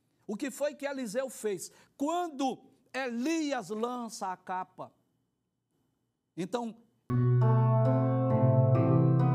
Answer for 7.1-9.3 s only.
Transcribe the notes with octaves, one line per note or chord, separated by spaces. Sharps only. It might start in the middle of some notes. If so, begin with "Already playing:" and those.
Already playing: B2 F#4
A3
B2 C4
A2 C3 A3
C3 E3 G4
B3